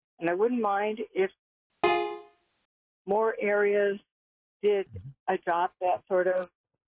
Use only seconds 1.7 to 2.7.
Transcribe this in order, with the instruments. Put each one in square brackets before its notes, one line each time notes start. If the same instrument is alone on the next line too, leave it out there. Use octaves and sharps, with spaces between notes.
[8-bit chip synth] F4 G#4